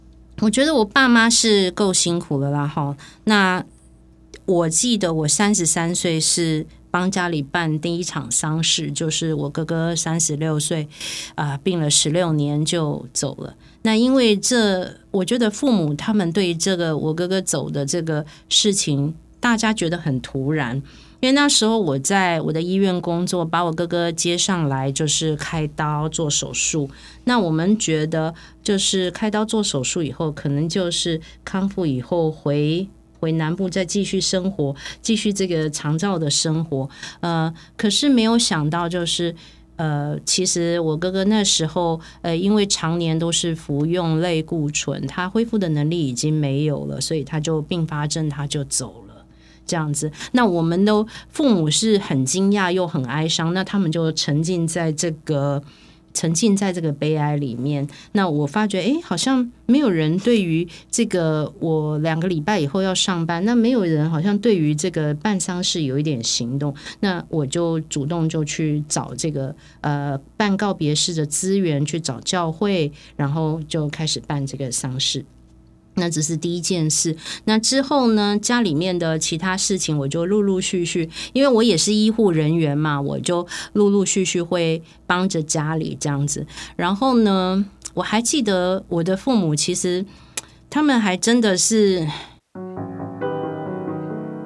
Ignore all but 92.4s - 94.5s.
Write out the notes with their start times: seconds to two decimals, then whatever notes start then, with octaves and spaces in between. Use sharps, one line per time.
92.55 F#3
92.77 A1
92.99 A1
93.21 D#3 G4 B4
93.43 D#3
93.66 F#3
93.87 D#3
94.10 A3